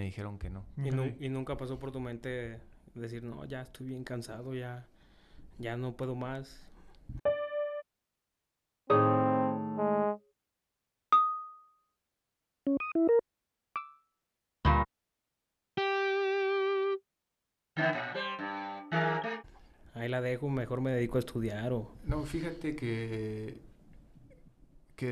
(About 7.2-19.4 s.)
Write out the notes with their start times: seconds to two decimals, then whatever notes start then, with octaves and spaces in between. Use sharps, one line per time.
7.25 D5
8.90 A2 D#3 C4 G#4 C#5 D#5 D#6
9.78 G#3
11.12 D#6
12.67 C#4
12.80 D#6
12.95 E4
13.09 A#4
13.76 D6 E6
14.65 D2 G2 A#2 G3
15.78 G4
17.77 D3 D#3 B3
17.94 A#2
18.15 G3 C5
18.39 G2
18.92 D#3 G#4 A#4
19.24 A3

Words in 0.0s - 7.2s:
dijeron que no. ¿Y, ¿Y, nunca pasó por tu mente decir, no, ya estoy bien cansado, ya, ya no puedo más?